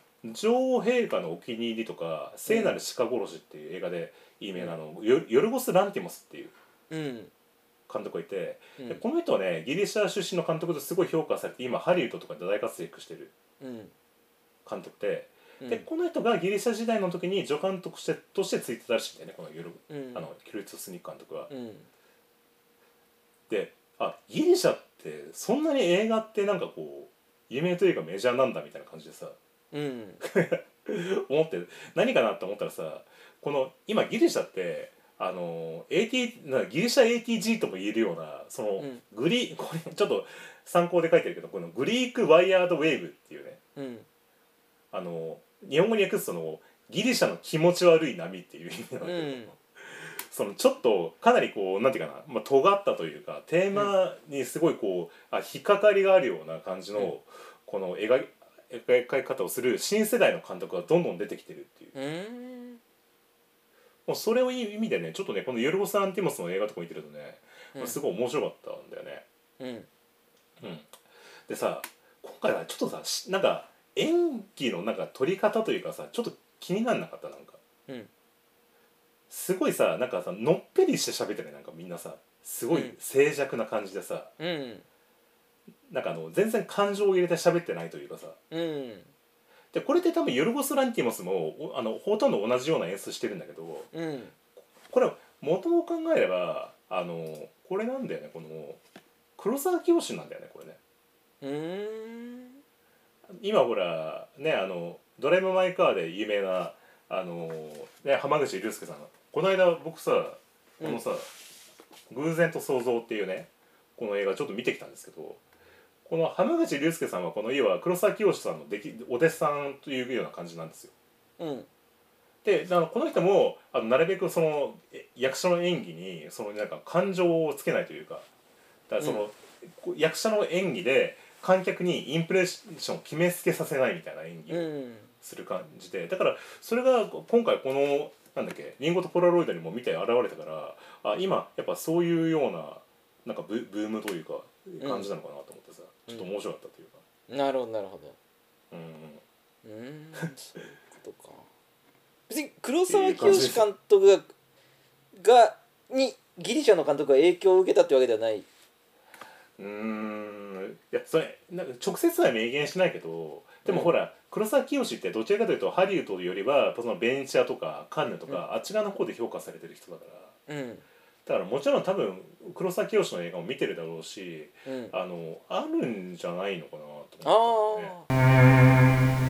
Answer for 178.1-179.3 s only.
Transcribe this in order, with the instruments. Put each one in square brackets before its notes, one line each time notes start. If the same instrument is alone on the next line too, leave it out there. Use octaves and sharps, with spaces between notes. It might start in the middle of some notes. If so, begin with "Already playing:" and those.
Already playing: [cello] C3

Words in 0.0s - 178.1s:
女王陛下のお気に入りとか「聖なる鹿殺し」っていう映画で有名なの、ヨヨルゴス・ランティモスっていううん。監督がいて、うん。でこの人はねギリシャ出身の監督ですごい評価されて今ハリウッドとかで大活躍してるうん。監督で,、うん。でこの人がギリシャ時代の時に助監督してとしてついてたらしいんだよねこのヨル、うん。あのキルツ・スニック監督は。うん。であギリシャってそんなに映画ってなんかこう有名というかメジャーなんだみたいな感じでさうん。思って何かなって思ったらさ この今ギリシャってあの AT なギリシャ ATG とも言えるようなその、うん。グリこれちょっと参考で書いてるけどこのグリーク・ワイヤード・ウェーブっていうね。うんあの日本語に訳すとそのギリシャの気持ち悪い波っていう意味なんだけど、うん。そのちょっとかなりこうなんていうかな、まあ、尖ったというかテーマにすごいこう、あ引っかかりがあるような感じの、うん。この描き描き方をする新世代の監督がどんどん出てきてるっていう。うん。もうそれをいい意味でねちょっとねこのヨルゴス・アンティモスの映画とか見てるとね、うん。まあすごい面白かったんだよね。うん。うん、でさ今回はちょっとさしなんか演技のなんか撮り方というかさちょっと気になんなかったなんか。うん。すごいさなんかさのっぺりして喋ってねなんかみんなさすごいうん。静寂な感じでさ、うん。なんかあの全然感情を入れて喋ってないというかさ。うん。でこれって多分ヨルゴス・ランティモスもおあのほとんど同じような演出してるんだけどうん。これ元を考えればあのこれなんだよねこの黒沢清なんだよねこれね。うん今ほらねあのドライブ・マイ・カーで有名なあの、ね、浜口竜介さん。この間僕さこのさ「偶然と想像」っていうねこの映画ちょっと見てきたんですけどこの浜口竜介さんはこの家は黒沢清さんのできお弟子さんというような感じなんですよ。うん。であのこの人もあのなるべくそのえ役者の演技にそのなんか感情をつけないというかだからその、こう役者の演技で観客にインプレッションを決めつけさせないみたいな演技する感じでだからそれが今回このなんだっけリンゴとポラロイドにも見て現れたからあ今やっぱそういうようななんかブブームというか感じなのかなと思ってさ、ちょっと面白かったというか。なるほどなるほど。うんうーんそういうことか。別に黒沢清監督ががにギリシャの監督が影響を受けたってわけではない。うーんいやそれなんか直接は明言しないけどでもうん。ほら、黒沢清ってどちらかというとハリウッドよりはそのベネチアとかカンヌとか、あっち側の方で評価されてる人だから。うん。だからもちろん多分黒沢清の映画も見てるだろうしうん。あのあるんじゃないのかなとああ思って、ね。